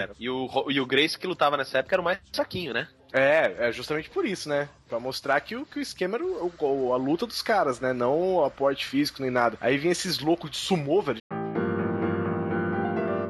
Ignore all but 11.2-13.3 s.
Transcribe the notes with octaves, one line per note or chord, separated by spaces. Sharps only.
A1 G4
G2 F3 A#3
A1
G2 F3 A#3
A1
G2 F3 A#3
A1 G4
F5
G2 F3 A#3 E5
D5